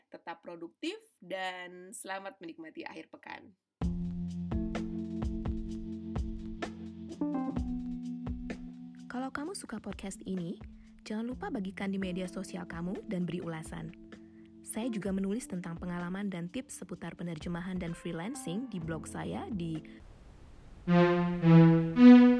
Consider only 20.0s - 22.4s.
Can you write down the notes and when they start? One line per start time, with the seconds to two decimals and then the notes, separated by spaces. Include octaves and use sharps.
20.86 F3
21.40 E3
21.95 B3